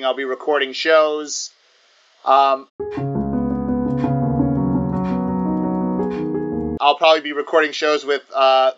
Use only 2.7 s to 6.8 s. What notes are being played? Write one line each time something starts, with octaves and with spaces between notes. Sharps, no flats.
G#4
C#3
C#2
B3
B3
B3
C#3
C#3
D#2
C#4
F#3
C#4
F#3
B3
F#3
D#4
F#3
B3
G#4
D#3
G#4
D#2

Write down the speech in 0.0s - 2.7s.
I'll be recording shows. Um,